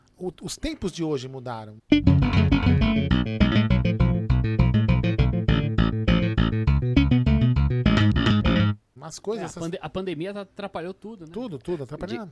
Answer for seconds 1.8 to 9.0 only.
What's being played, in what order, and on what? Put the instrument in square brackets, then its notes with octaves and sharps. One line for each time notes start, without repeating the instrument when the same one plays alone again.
[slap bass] F#1 D4
F2 C#3 C#4
F#1 B3
F2 C#3 A3
F#1 C#4
F2 B3
C#3
F#1 A3
F2 C#3
B1
A2
B1 G#3
A2 G#3
B1 F#3
A2 F3
B1 F3
A2
B1
A2
B1 F3
A2 G#3
B1 F3
A2 F3
B1 D3
A2 F3
A1 D3
A2
A1
A2
A1 F3
A2
A1
A2
C#2
B2
C#2 C#4
B2 B3
C#2 A3
B2
C#2
B2
A1 G#3
G#2
A1
G#2
A1 F3
G#2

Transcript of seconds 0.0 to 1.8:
o- os tempos de hoje mudaram.